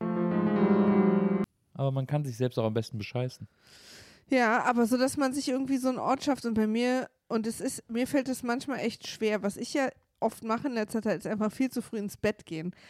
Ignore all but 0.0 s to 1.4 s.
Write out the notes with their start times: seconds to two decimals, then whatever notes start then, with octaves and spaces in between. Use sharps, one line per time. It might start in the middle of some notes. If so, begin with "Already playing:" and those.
0.01 F3 A3
0.16 F3
0.31 G#2 G#3
0.47 F3 G#3
0.56 G3
0.62 G#2 F#3
0.77 G#2
0.88 G3
0.91 F3 F#3
1.07 F3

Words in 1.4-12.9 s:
Aber man kann sich selbst auch am besten bescheißen. Ja, aber so, dass man sich irgendwie so einen Ort schafft und bei mir, und es ist, mir fällt es manchmal echt schwer, was ich ja oft mache in letzter Zeit, ist einfach viel zu früh ins Bett gehen.